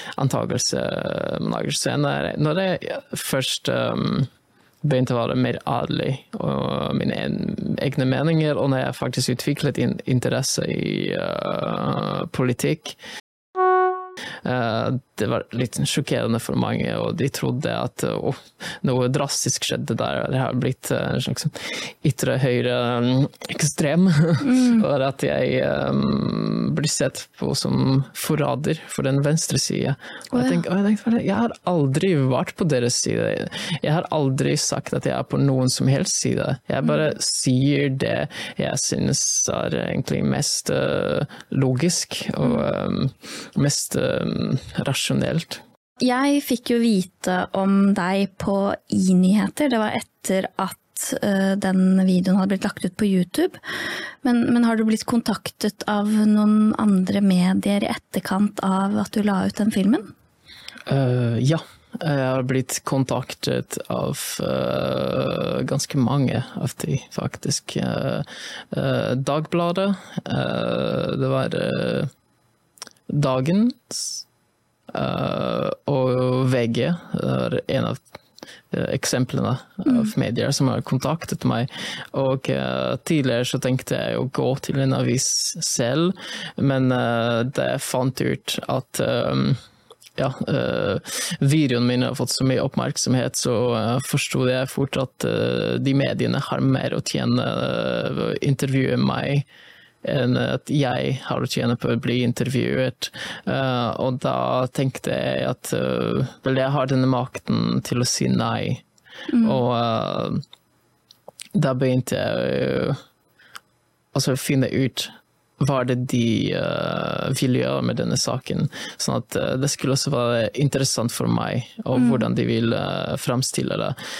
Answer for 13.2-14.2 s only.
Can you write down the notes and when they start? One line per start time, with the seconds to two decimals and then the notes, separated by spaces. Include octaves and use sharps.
13.57 F#4